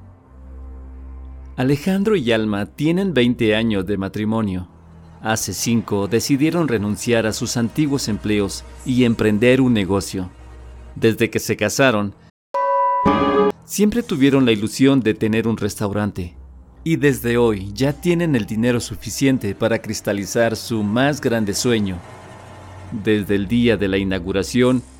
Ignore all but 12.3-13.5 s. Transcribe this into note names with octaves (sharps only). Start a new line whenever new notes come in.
C#5 B5
G3 C#4 D4 G#4 C#5 G#5 D6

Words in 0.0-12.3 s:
Alejandro y Alma tienen 20 años de matrimonio. Hace 5 decidieron renunciar a sus antiguos empleos y emprender un negocio. Desde que se casaron,